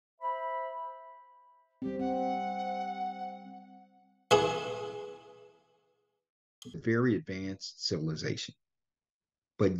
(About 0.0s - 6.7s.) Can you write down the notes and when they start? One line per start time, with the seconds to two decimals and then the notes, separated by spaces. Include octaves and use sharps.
0.21 C5 E5 B5
1.82 G3 C4 G4
1.99 C4 F#5
4.31 E3 E4 G#4